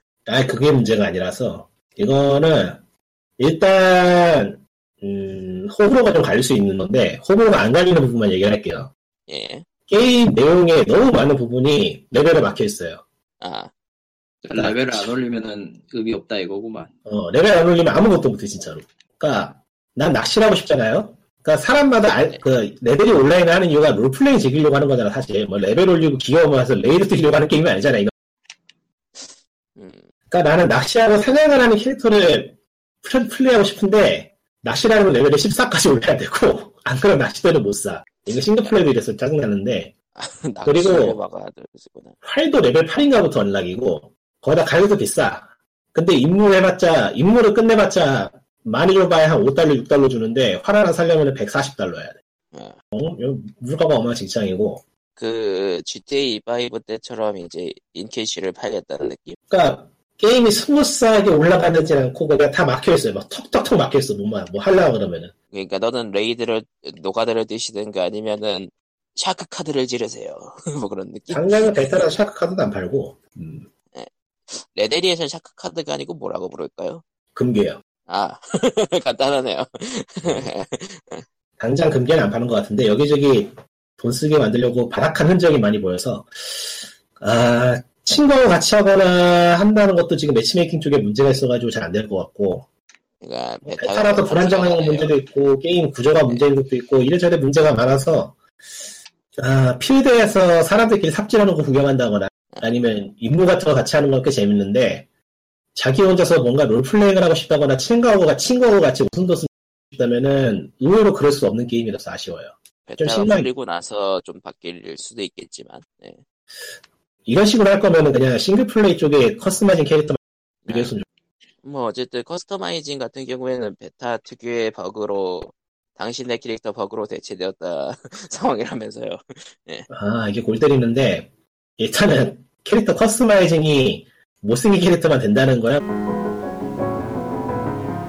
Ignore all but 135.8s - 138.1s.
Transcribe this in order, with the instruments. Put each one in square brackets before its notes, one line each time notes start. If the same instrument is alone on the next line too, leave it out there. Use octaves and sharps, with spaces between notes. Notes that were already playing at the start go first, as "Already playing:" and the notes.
Already playing: [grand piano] F#3 G#3
[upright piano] G#2
F3 G#3 B3
G#2
F#3 C#4 F#4 C#5
[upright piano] G#2 [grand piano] C#3
[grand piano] A2 [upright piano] F#3 C#4 F#4 C#5
[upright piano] F2 [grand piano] A2
[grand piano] B2
[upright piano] F3 B3
[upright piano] F2 [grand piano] C#3
[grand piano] A2 [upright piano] F3 B3
[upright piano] C#2 [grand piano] G#2
[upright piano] C#3 F3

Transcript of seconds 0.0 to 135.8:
아 그게 문제가 아니라서 이거는 일단 음, 호불호가 좀 갈릴 수 있는 건데 호불호가 안 갈리는 부분만 얘기를 할게요. 예. 게임 내용에 너무 많은 부분이 레벨에 막혀 있어요. 아 레벨을 안 올리면은 의미 없다 이거구만. 어, 레벨 안 올리면 아무것도 못해 진짜로. 그러니까 난 낚시를 하고 싶잖아요. 그러니까 사람마다 알- 그 레데리 온라인 하는 이유가 롤플레잉 즐기려고 하는 거잖아 사실. 뭐 레벨 올리고 gear farming 해서 raid 뛰려고 하는 게임이 아니잖아 이거. 음, 그러니까 나는 낚시하고 사냥을 하는 캐릭터를 플- 플레이하고 싶은데 낚시를 하면 레벨을 14까지 올려야 되고 안 그러면 낚시대를 못 사. 이거 single play도 이래서 짜증나는데 그리고-. 활도 레벨 8인가부터 unlock이고 거기다 가격도 비싸. 근데 임무 해봤자 임무를 끝내봤자 많이 줘봐야 한 5달러 6달러 주는데 활 하나 살려면 140달러 해야 돼. 어. 어? 물가가 어마직장이고 그 GTA 5 때처럼 이제 in cash를 팔겠다는 느낌. 그러니까 게임이 smooth하게 올라가지 않고 그냥 다 막혀 있어요. 막 턱턱턱 막혀 있어. 뭐만 뭐 하려고 그러면은. 그러니까 너는 raid를 노가다를 뛰시든가 아니면은 Shark Card를 지르세요. 뭐 그런 느낌. 당장은 베타라서 Shark Card도 안 팔고 음, 레데리에서는 Shark Card가 아니고 뭐라고 부를까요? 금괴요. 아 간단하네요. 당장 금괴는 안 파는 것 같은데 여기저기 돈 쓰게 만들려고 발악한 흔적이 많이 보여서 아 친구하고 같이 하거나 한다는 것도 지금 matchmaking 쪽에 문제가 있어가지고 잘 안 될 것 같고 그러니까 베타라서 불안정한 문제도 있고 게임 구조가 문제인 것도 있고 이래저래 문제가 많아서 아 필드에서 사람들끼리 삽질하는 거 구경한다거나 아니면 임무 같은 거 같이 하는 건 꽤 재밌는데 자기 혼자서 뭔가 role-playing을 하고 싶다거나 친구하고 친구하고 같이 웃음도 쓰고 싶다면은 의외로 그럴 수 없는 게임이라서 아쉬워요. 베타가 실망이- 풀리고 나서 좀 바뀔 수도 있겠지만. 네. 이런 식으로 할 거면은 그냥 single play 쪽에 customizing 캐릭터만 비교했으면 뭐 어쨌든 customizing 같은 경우에는 베타 특유의 버그로 당신의 캐릭터 버그로 대체되었다 상황이라면서요. 좋- 아 이게 골 때리는데 일단은 캐릭터 customizing이 못생긴 캐릭터만 된다는 거야.